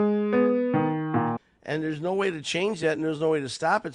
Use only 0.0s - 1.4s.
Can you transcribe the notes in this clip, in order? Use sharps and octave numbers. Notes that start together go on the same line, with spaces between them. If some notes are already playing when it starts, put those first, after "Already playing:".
Already playing: G#3
B3
D#3
A#2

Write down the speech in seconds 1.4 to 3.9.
and there's no way to change that, and there's no way to stop it.